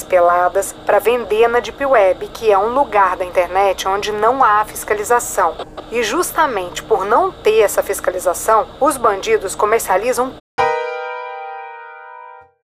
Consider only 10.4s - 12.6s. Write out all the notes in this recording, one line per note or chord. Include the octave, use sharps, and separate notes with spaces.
A#4 B4 D#5 G5 A#5 B5